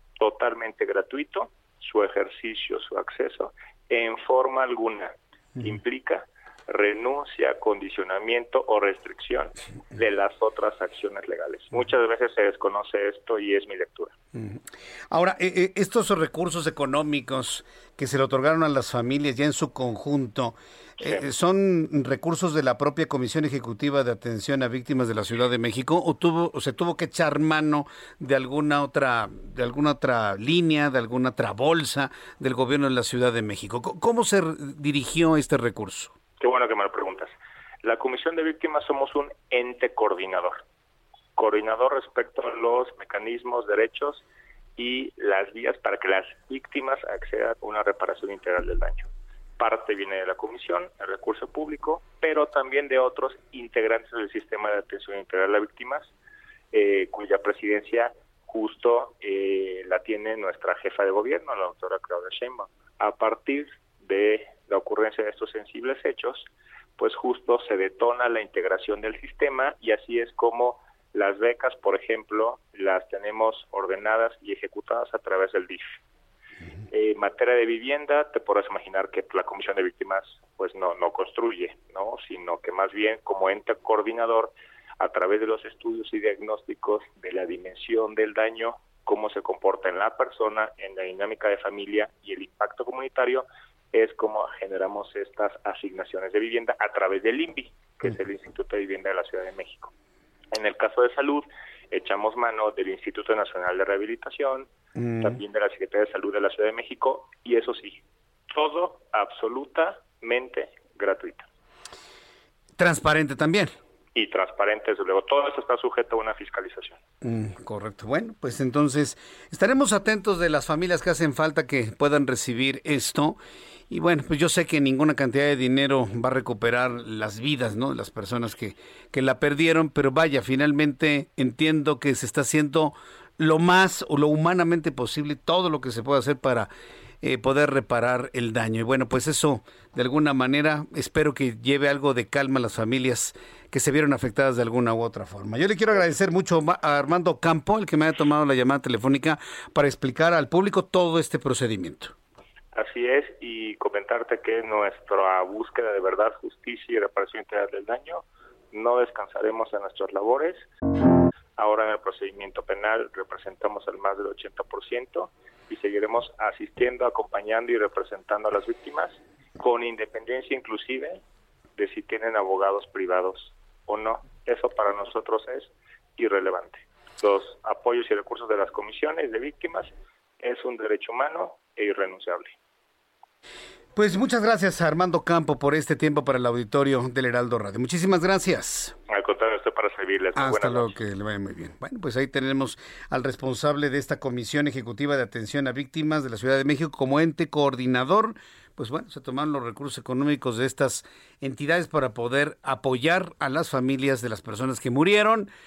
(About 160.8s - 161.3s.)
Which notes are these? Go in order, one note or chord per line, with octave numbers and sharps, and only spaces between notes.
F#1
F2 C3 F3